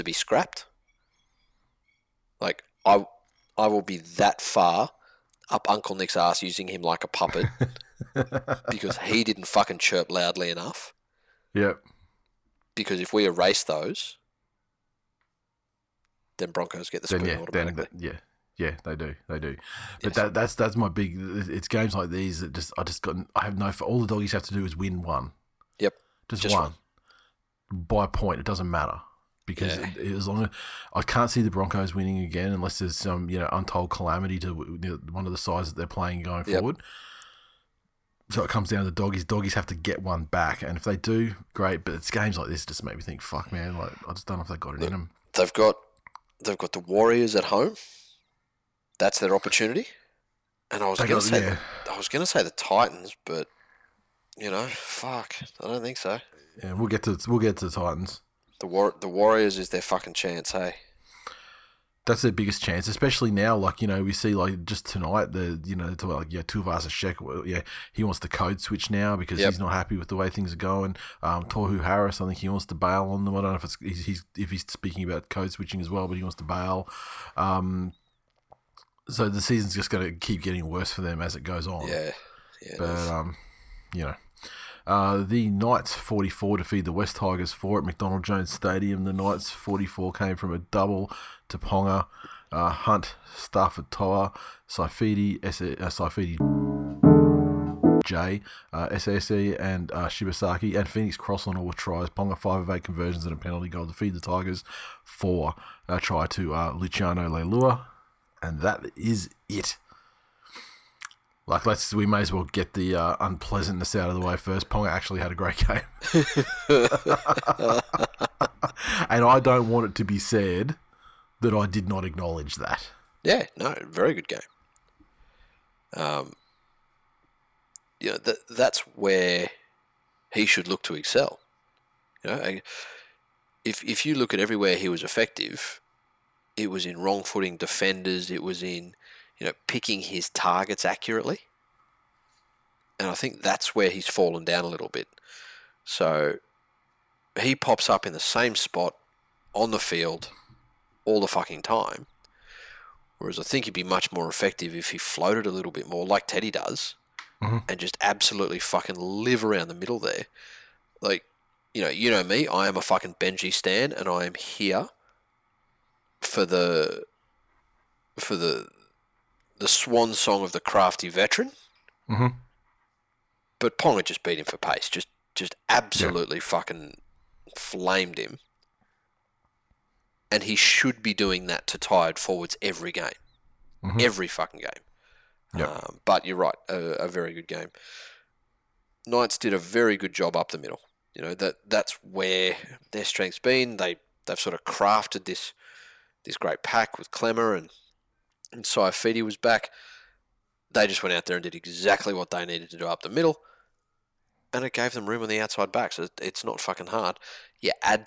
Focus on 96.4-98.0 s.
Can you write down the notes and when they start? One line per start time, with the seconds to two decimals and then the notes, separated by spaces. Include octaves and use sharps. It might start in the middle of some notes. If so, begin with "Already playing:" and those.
Already playing: C#2 C#3 G#3 D4
97.03 E2 D3 G#3 D4 A4
97.83 E3 B3 D4 A4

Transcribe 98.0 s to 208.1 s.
J, uh, SASE, and uh, Shibasaki, and Phoenix Crossland all with tries. Ponga 5 of 8 conversions and a penalty goal to feed the Tigers. 4 uh, try to uh, Luciano Leilua. And that is it. Like, let's we may as well get the uh, unpleasantness out of the way first. Ponga actually had a great game, and I don't want it to be said that I did not acknowledge that. Yeah, no, very good game. Um, you know, that that's where he should look to excel. You know, if if you look at everywhere he was effective, it was in wrong footing defenders. It was in you know picking his targets accurately, and I think that's where he's fallen down a little bit. So he pops up in the same spot on the field all the fucking time. Whereas I think he'd be much more effective if he floated a little bit more, like Teddy does, mm-hmm. and just absolutely fucking live around the middle there. Like, you know, you know me, I am a fucking Benji stan, and I am here for the for the the swan song of the crafty veteran. Mhm. But Ponga just beat him for pace, just just absolutely fucking flamed him and he should be doing that to tired forwards every game, every fucking game. Yep. Um, but you're right, a, a very good game. Knights did a very good job up the middle. You know that that's where their strength's been. They they've sort of crafted this this great pack with Klemmer and and Saifiti was back. They just went out there and did exactly what they needed to do up the middle, and it gave them room on the outside back. So it's not fucking hard. You add